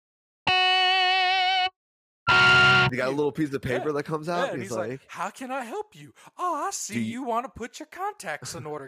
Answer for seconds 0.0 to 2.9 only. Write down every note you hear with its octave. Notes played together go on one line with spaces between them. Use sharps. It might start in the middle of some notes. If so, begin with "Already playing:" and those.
F#4
C2 F#4 F6